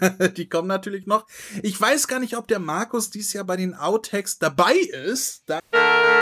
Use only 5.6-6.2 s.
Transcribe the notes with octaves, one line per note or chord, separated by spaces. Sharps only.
D3 A3 A#4
D3 A3